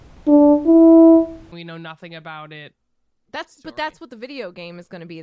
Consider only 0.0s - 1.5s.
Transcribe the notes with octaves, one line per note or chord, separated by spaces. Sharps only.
D4
E4